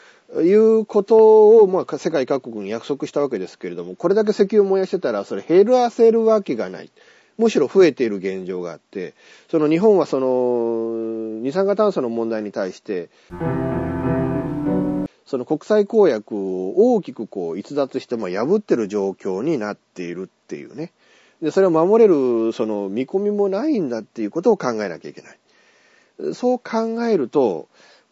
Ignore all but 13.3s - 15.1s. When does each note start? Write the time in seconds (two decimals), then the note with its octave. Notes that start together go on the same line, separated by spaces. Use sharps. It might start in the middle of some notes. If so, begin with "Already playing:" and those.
Already playing: F2
13.40 C3 E3
13.72 F2
14.03 C3 E3
14.34 D3
14.64 F#3 B3 D4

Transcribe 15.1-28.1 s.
その国際公約を大きくこう逸脱して、まあ、破ってる状況になっているっていうね。で、それを守れる、その見込みもないんだっていうことを考えなきゃいけない。そう考えると、